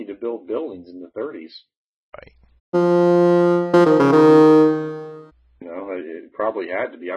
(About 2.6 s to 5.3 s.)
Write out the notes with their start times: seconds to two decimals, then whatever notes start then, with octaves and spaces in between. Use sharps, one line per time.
2.74 F3
3.73 F3
3.86 D#3
4.00 C#3
4.12 D#3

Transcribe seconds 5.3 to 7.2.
You know, it probably had to be. I